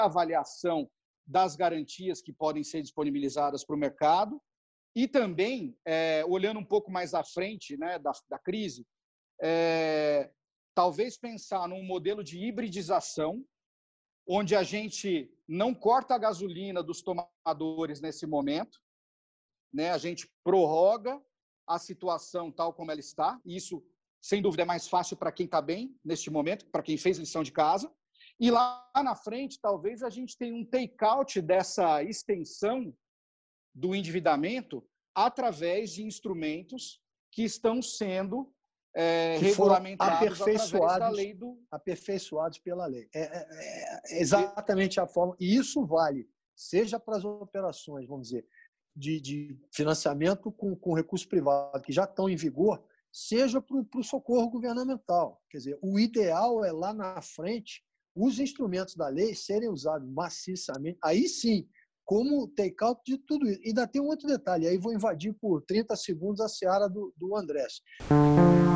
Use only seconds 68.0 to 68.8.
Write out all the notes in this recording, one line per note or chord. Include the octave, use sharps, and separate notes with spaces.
D3
F3